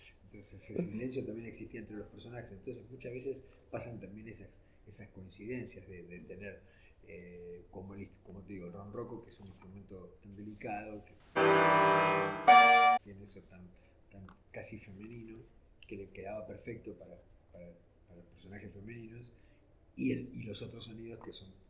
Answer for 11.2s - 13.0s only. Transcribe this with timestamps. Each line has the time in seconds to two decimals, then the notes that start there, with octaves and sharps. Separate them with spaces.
11.37 G2 D#3 E3 G4
12.48 A#3 D5 F#5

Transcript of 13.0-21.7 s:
tiene eso tan, tan casi femenino, que le quedaba perfecto para, para, para personajes femeninos, y, el, y los otros sonidos que son